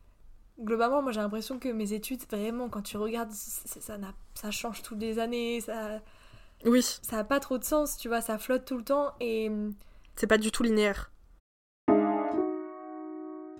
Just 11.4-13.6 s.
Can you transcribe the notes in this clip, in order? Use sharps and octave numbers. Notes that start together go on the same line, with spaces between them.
G#3 D4 D#4 G#4 E5 F5
D#4 F#4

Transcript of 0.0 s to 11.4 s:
globalement, moi j'ai l'impression que mes études, vraiment, quand tu regardes, ça, ça, ça change toutes les années, ça. Oui. Ça a pas trop de sens, tu vois, ça flotte tout le temps et. C'est pas du tout linéaire.